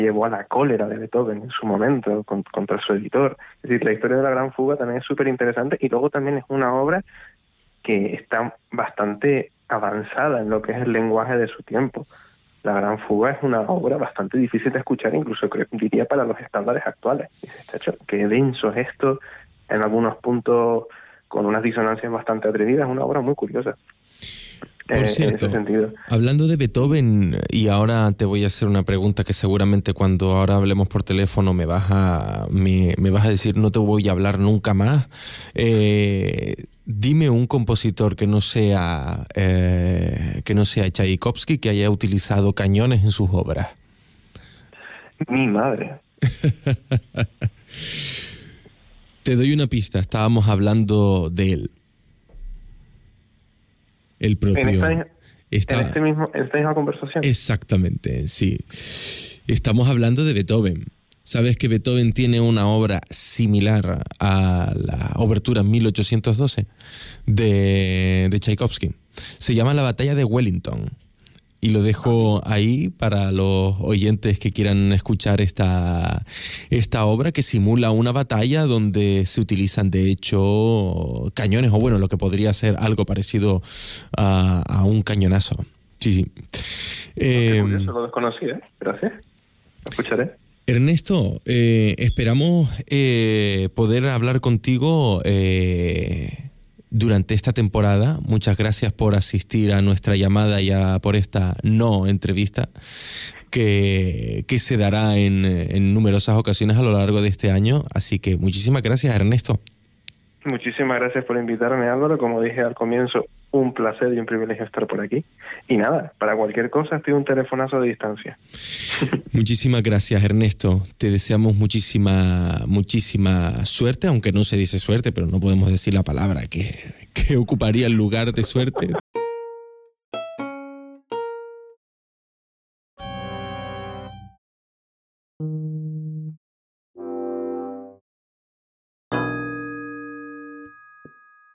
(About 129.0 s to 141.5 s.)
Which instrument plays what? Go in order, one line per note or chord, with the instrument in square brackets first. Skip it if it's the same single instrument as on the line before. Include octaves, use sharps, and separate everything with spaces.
[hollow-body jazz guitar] A#4
E5
C#4
A#4
[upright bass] B1 G2 [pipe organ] G3 B3 C4 [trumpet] C#5 [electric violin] G5
[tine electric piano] D#3
[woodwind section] G2 C4 [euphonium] F4
[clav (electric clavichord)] B1 B2 E3 [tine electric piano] D4 A#4 [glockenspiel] D#6 G#6 D#7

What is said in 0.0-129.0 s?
llevó a la cólera de Beethoven en su momento contra su editor. Es decir, la historia de la Gran Fuga también es súper interesante y luego también es una obra que está bastante avanzada en lo que es el lenguaje de su tiempo. La Gran Fuga es una obra bastante difícil de escuchar, incluso creo, diría para los estándares actuales. Dices, qué denso es esto, en algunos puntos con unas disonancias bastante atrevidas, una obra muy curiosa. Por eh, cierto, hablando de Beethoven, y ahora te voy a hacer una pregunta que seguramente cuando ahora hablemos por teléfono me vas a, me, vas a decir no te voy a hablar nunca más. Eh, dime un compositor que no sea eh, que no sea Tchaikovsky que haya utilizado cañones en sus obras. Mi madre. te doy una pista, estábamos hablando de él. El propio. En esta, este mismo, esta misma conversación. Exactamente, sí. Estamos hablando de Beethoven. ¿Sabes que Beethoven tiene una obra similar a la obertura 1812 de, de Tchaikovsky? Se llama La Batalla de Wellington y lo dejo ahí para los oyentes que quieran escuchar esta, esta obra que simula una batalla donde se utilizan de hecho cañones o bueno, lo que podría ser algo parecido a, un cañonazo. Sí, sí. Eh, lo desconocí, ¿eh? Gracias. Lo escucharé. Ernesto, eh, esperamos eh, poder hablar contigo durante esta temporada. Muchas gracias por asistir a nuestra llamada y por esta no entrevista que, que se dará en, en numerosas ocasiones a lo largo de este año. Así que muchísimas gracias, Ernesto. Muchísimas gracias por invitarme, Álvaro. Como dije al comienzo, un placer y un privilegio estar por aquí. Y nada, para cualquier cosa estoy un telefonazo de distancia. Muchísimas gracias, Ernesto. Te deseamos muchísima, muchísima suerte, aunque no se dice suerte, pero no podemos decir la palabra que, que ocuparía el lugar de suerte.